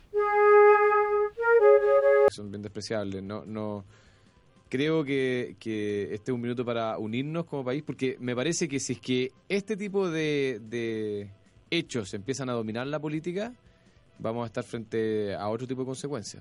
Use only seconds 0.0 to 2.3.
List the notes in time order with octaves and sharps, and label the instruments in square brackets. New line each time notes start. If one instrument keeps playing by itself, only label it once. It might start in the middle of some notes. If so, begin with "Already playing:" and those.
[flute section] G#4
A#4
G#4 C#5
G#4 C#5
G#4 C#5